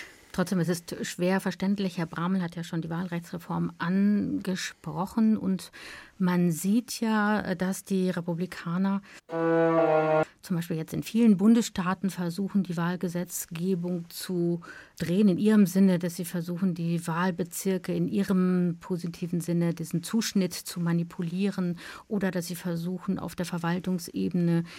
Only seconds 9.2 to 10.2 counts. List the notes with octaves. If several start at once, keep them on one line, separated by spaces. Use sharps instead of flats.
E3
D#3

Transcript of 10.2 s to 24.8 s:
zum Beispiel jetzt in vielen Bundesstaaten versuchen, die Wahlgesetzgebung zu drehen in ihrem Sinne, dass sie versuchen, die Wahlbezirke in ihrem positiven Sinne, diesen Zuschnitt zu manipulieren oder dass sie versuchen, auf der Verwaltungsebene